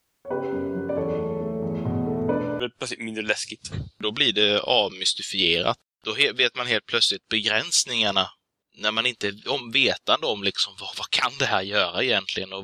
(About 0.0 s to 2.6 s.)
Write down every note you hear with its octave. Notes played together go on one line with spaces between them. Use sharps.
C#5
C#3 G4 B4
F#2
F#3
D5
E2 A4 C#5
A3
A3
E2
B2
A3
D4 B4 D5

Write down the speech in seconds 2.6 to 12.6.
det plötsligt mindre läskigt. Då blir det avmystifierat. Då vet man helt plötsligt begränsningarna. När man inte är vetande om liksom, vad, vad kan det här göra egentligen och